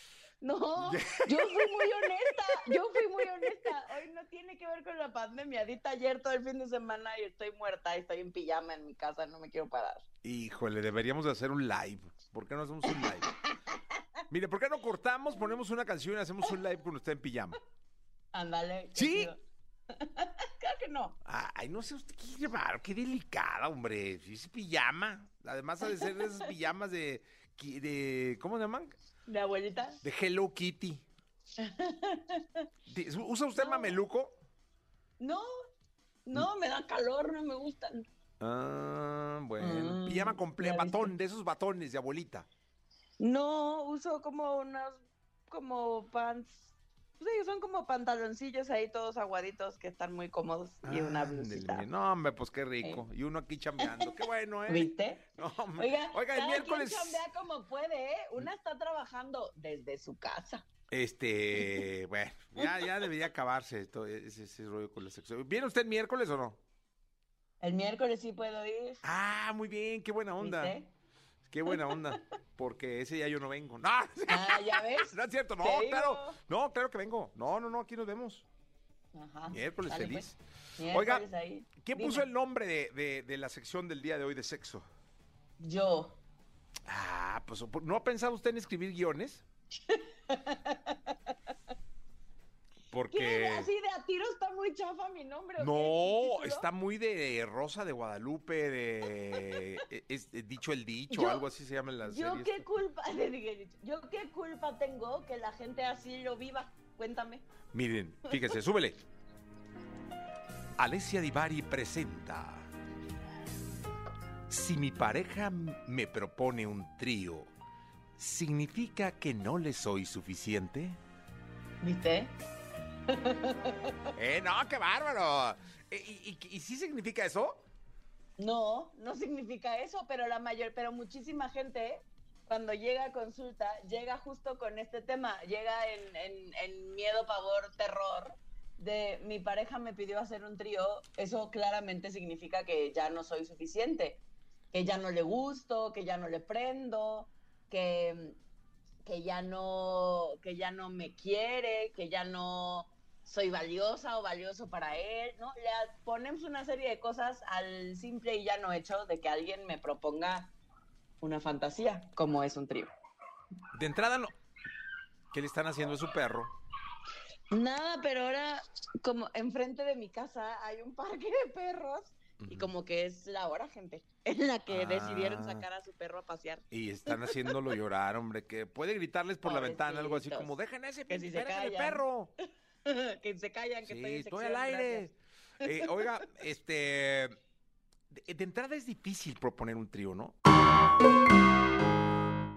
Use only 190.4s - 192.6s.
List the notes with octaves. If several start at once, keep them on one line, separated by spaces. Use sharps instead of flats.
A1 D#2 C6 C#6
B3 C5
C2 C7
G#1 G#4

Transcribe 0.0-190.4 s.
No, yo fui muy honesta. Yo fui muy honesta. Hoy no tiene que ver con la pandemia. Dita ayer todo el fin de semana y estoy muerta. y Estoy en pijama en mi casa. No me quiero parar. Híjole, deberíamos de hacer un live. ¿Por qué no hacemos un live? Mire, ¿por qué no cortamos, ponemos una canción y hacemos un live cuando está en pijama? Ándale. ¿Sí? claro que no. Ay, no sé usted qué llevar, qué delicada, hombre. Es pijama. Además ha de ser de esas pijamas de, de ¿cómo se llaman? De abuelita. De Hello Kitty. ¿Usa usted mameluco? No, no, me da calor, no me gustan. Ah, bueno. Mm, Pijama viste. batón, de esos batones de abuelita. No, uso como unos, como pants. Sí, son como pantaloncillos ahí todos aguaditos que están muy cómodos y una blusita. No, hombre, pues qué rico. Y uno aquí chambeando. Qué bueno, ¿eh? ¿Viste? No, hombre. Oiga, Oiga, el miércoles. quien chambea como puede, ¿eh? Una está trabajando desde su casa. Este, bueno, ya, ya debería acabarse todo ese, ese rollo con la sexo. ¿Viene usted el miércoles o no? El miércoles sí puedo ir. Ah, muy bien, qué buena onda. ¿Viste? Qué buena onda. Porque ese día yo no vengo. No, Ah, ¿ya ves? no es cierto, no, digo. claro. No, claro que vengo. No, no, no, aquí nos vemos. Ajá. Miércoles feliz. pues. Oiga, ahí. ¿quién Dime. puso el nombre de, de- de la sección del día de hoy de sexo? Yo. Ah, pues, ¿no ha pensado usted en escribir guiones? ¿Qué? Porque... Así de a tiro está muy chafa mi nombre. ¿o qué? ¿Mi No, está muy de Rosa de Guadalupe, de es- es dicho el dicho, Yo- algo así se llama en las Yo series. qué culpa, le dije, yo qué culpa tengo que la gente así lo viva. Cuéntame. Miren, fíjese, súbele. Alessia Divari presenta. Si mi pareja me propone un trío, ¿significa que no le soy suficiente? ¿Viste? ¡Eh, no, qué bárbaro! ¿Y, sí significa eso? No, no significa eso, pero la mayor, pero muchísima gente cuando llega a consulta llega justo con este tema, llega en miedo, pavor, terror de mi pareja me pidió hacer un trío, eso claramente significa que ya no soy suficiente, que ya no le gusto, que ya no le prendo, que, que ya no, que ya no me quiere, que ya no soy valiosa o valioso para él, ¿no? Le ponemos una serie de cosas al simple y llano hecho de que alguien me proponga una fantasía, como es un trío. De entrada, no. ¿Qué le están haciendo a su perro? Nada, pero ahora, como enfrente de mi casa hay un parque de perros y como que es la hora, gente, en la que Ah. decidieron sacar a su perro a pasear. Y están haciéndolo llorar, hombre, que puede gritarles por la ventana algo así como, dejen ese, Que si se callan. perro. que se callan, que Sí, estoy en estoy al aire. Eh, oiga, este, de, de entrada es difícil proponer un trío, ¿no?